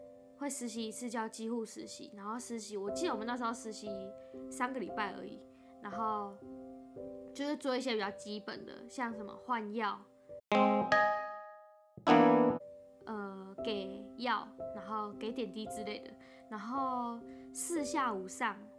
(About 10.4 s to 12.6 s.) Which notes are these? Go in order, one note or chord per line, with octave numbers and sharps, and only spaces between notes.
G#3 C4
D#5 G#5
E3 A#3 B3 D4 E4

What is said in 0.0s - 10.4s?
会实习一次叫几乎实习，然后实习，我记得我们那时候实习三个礼拜而已，然后就是做一些比较基本的，像什么换药，